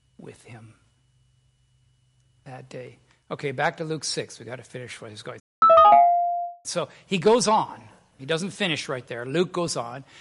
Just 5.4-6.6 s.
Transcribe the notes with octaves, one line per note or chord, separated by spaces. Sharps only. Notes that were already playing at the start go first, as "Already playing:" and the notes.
E6
E5
D#6
G#5
F5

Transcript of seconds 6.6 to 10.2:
So he goes on. He doesn't finish right there. Luke goes on.